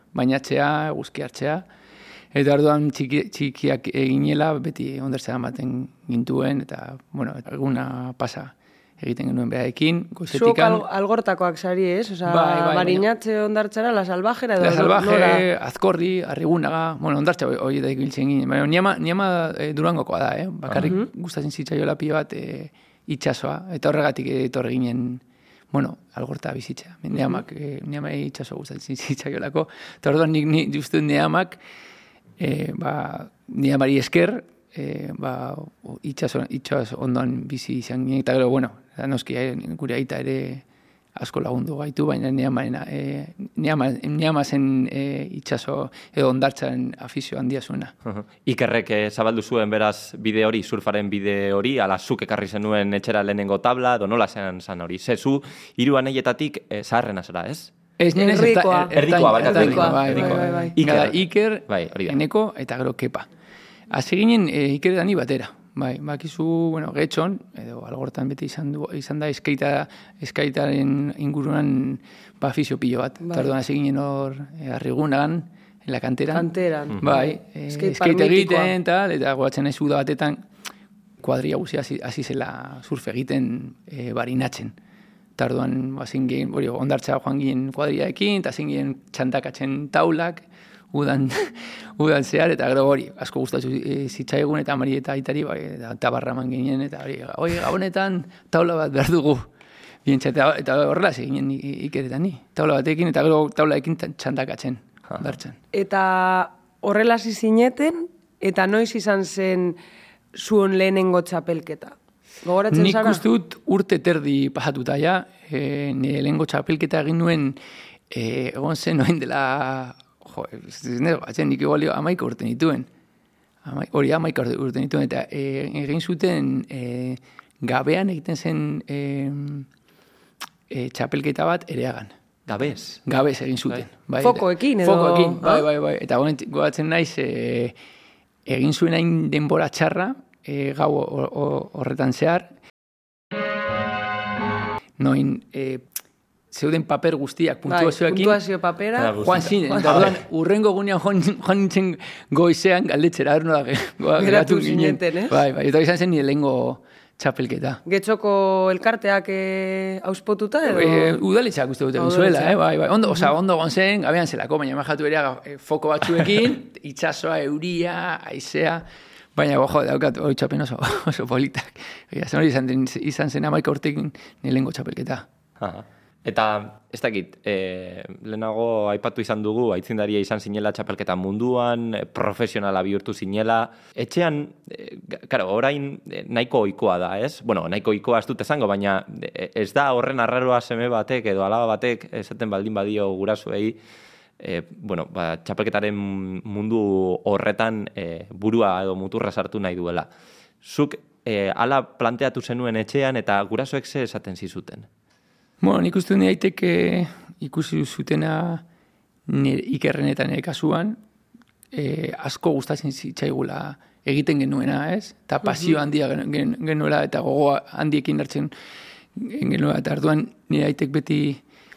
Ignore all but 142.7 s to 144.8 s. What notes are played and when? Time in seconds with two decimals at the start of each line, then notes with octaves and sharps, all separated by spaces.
143.32 G#3 C#5 D#5
143.67 E2 A2 C5 F#5
144.38 G#1 G#3 A#3 A5 C#6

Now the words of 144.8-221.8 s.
noin e, zeuden paper guztiak Bai, puntuazioekin, puntuazio papera. Joan zinen, eta orduan, urrengo gunean joan, joan nintzen goizean galdetzera, ge- goa- Geratu ginen. ez? Bai, bai, eta izan zen nire lehengo txapelketa. Getxoko elkarteak eh, auspotuta edo? E, udaletzak uste dute zuela, udaletxeak. eh? bai, bai. Ondo, oza, ondo gon zen, gabean zelako, baina majatu ere e, foko batzuekin, itsasoa, euria, aizea, baina bojo, daukat hori txapen oso, oso politak. Egia, zen hori izan, izan zen amaika urtekin nilengo txapelketa. Aha. Eta, ez dakit, e, lehenago aipatu izan dugu, aitzindaria izan zinela txapelketa munduan, e, profesionala bihurtu zinela. Etxean, e, karo, orain nahiko ohikoa da, ez? Bueno, nahiko ohikoa ez dut esango, baina ez da horren arraroa seme batek edo alaba batek esaten baldin badio gurasoei, e, bueno, ba, txapelketaren mundu horretan e, burua edo muturra sartu nahi duela. Zuk e, ala planteatu zenuen etxean eta gurasoek ze esaten zizuten? Bueno, nik uste daiteke ikusi zutena nire, ikerren eta nire kasuan, e, asko gustatzen zitzaigula egiten genuena, ez? Eta pasio handia gen, gen, genuela eta gogoa handiekin hartzen genuela. Eta arduan nire aitek beti